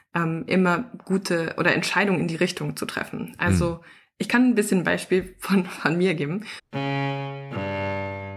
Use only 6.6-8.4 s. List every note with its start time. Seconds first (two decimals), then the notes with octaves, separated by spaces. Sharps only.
6.72 C#3
7.51 G2